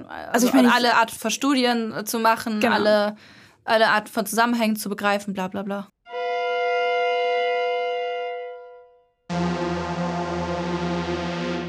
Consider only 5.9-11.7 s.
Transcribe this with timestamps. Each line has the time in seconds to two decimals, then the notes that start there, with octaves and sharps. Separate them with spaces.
6.11 B4 F5
9.29 E2 F3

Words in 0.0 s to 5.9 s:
Ja. Also, also ich meine, alle Art von Studien äh, zu machen, genau. alle, alle Art von Zusammenhängen zu begreifen, bla bla bla.